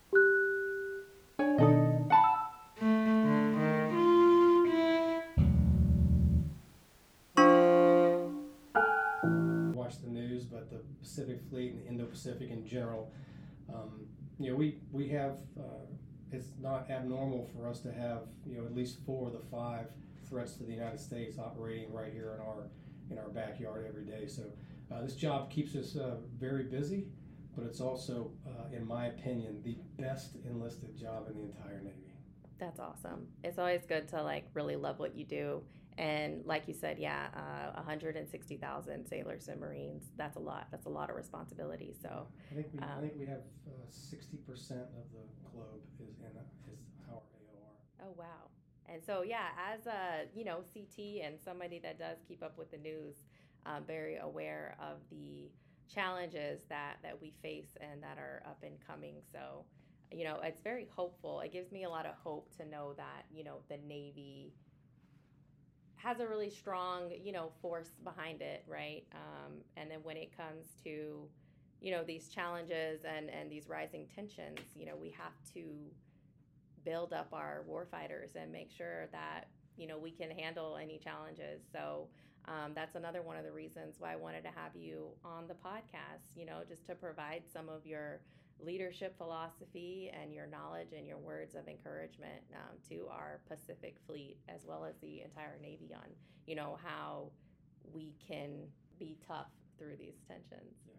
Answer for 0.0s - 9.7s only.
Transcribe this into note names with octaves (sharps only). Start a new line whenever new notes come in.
G4 F#6
D4 C#5 G#5
B2 D#3 D4 D#4 A4 D#5
F#5 A5 B5
E6
A3
D3
D#3
F4
E4
E1 D2 F#3
F3 D4 C#6
A4 G5 G#5 F6 F#6
A1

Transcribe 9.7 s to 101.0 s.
watch the news, but the Pacific Fleet and the Indo-Pacific in general, um, you know, we we have uh, it's not abnormal for us to have you know at least four of the five threats to the United States operating right here in our in our backyard every day. So uh, this job keeps us uh, very busy, but it's also, uh, in my opinion, the best enlisted job in the entire Navy. That's awesome. It's always good to like really love what you do. And like you said, yeah, uh, 160,000 sailors and Marines. That's a lot. That's a lot of responsibility. So I think we, um, I think we have 60% uh, of the globe is in is our AOR. Oh wow. And so, yeah, as a you know CT and somebody that does keep up with the news, um, very aware of the challenges that that we face and that are up and coming. So, you know, it's very hopeful. It gives me a lot of hope to know that you know the Navy has a really strong you know force behind it, right? Um, and then when it comes to you know these challenges and and these rising tensions, you know, we have to build up our warfighters and make sure that you know we can handle any challenges. So um, that's another one of the reasons why I wanted to have you on the podcast. You know, just to provide some of your leadership philosophy and your knowledge and your words of encouragement um, to our Pacific Fleet as well as the entire Navy on you know how we can be tough through these tensions.